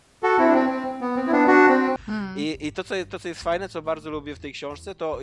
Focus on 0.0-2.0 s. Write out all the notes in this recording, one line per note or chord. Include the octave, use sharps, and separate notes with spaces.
F#4 A4
C4 E4
D4
C4
C4
B3
C4
E4
B3 D4
D4 F#4
C4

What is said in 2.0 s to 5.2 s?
Hmm. I, i to, co, to, co jest fajne, co bardzo lubię w tej książce, to